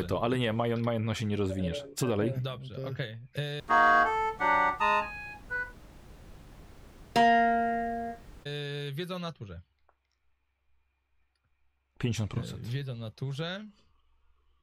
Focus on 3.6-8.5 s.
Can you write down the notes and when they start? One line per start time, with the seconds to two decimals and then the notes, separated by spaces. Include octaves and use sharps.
3.69 A#3 D#4 F#4 G#4
4.05 A4
4.40 F#3 D4 G4 F#5
4.80 G#3 A5 A#5 D#6
5.01 G#5
5.50 B4
7.16 A#3